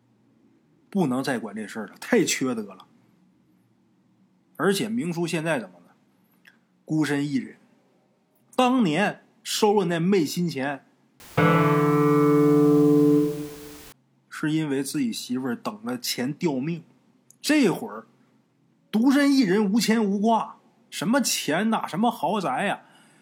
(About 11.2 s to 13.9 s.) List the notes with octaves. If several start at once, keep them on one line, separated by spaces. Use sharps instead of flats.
D3 E3